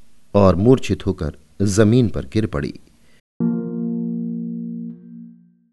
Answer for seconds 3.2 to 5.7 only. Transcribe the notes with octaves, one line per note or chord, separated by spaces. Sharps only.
F3 A#3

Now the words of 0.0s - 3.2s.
और मूर्छित होकर ज़मीन पर गिर पड़ी।